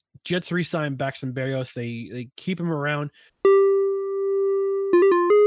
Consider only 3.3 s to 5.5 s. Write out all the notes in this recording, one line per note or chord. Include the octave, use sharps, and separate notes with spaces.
G4
F4
G4
F4
G#4